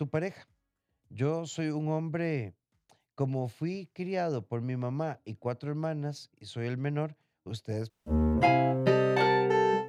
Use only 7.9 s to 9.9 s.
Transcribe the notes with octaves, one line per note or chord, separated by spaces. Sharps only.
D#2
C3 E4 F5 G#5
G3 A4 D#5
A#4 D5 F#5 A5
A4